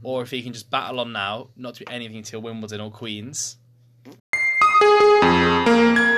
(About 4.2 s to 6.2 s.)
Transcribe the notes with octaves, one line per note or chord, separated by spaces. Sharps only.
C7
D#6
G#4
G#4
F2
A#3
G#6